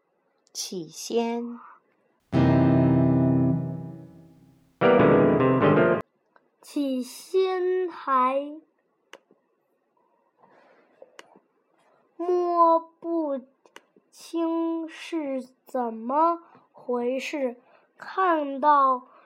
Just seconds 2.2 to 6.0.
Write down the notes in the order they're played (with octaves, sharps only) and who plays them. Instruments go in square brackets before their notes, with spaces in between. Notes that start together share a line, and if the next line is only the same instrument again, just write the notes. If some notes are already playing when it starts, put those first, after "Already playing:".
[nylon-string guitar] F#2 C3 E3 A#3 D#4
[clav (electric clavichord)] E3 G3 A#3 B3 A#4 D5
F2 B2 D3 D#3 G#3 E4
C3
G#1 D3 G3 C#4 D#5
F3 A3 A#3